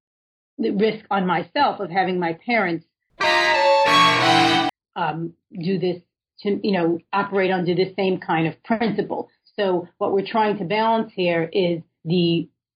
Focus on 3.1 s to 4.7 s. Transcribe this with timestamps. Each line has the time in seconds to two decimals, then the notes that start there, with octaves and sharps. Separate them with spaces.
3.21 F4 G4 D#5 A#5 B6
3.54 C#5 A5
3.86 D4 A#4 E5 C#6
4.18 E4 F#5 G5